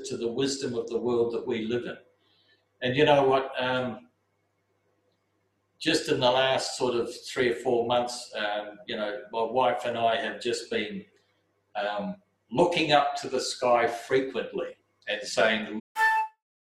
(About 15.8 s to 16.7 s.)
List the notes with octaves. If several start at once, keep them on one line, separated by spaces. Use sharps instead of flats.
A5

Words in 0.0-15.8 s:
to the wisdom of the world that we live in. And you know what? Um, just in the last sort of three or four months, um, you know, my wife and I have just been um, looking up to the sky frequently and saying,